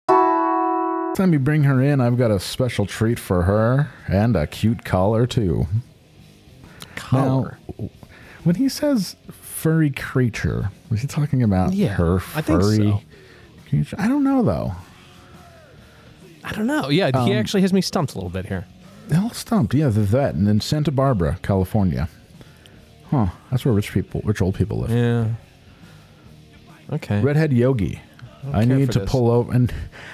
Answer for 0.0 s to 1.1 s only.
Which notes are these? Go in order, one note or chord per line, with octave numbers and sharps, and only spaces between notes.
E4 F#4 A5